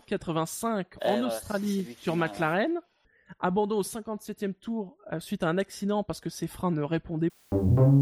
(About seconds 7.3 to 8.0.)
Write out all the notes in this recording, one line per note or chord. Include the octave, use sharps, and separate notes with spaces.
G2
F#2
B2
C3
C#3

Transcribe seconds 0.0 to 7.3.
85 Euh, en ouais, Australie sur McLaren. Abandon au 57e tour euh, suite à un accident parce que ses freins ne répondaient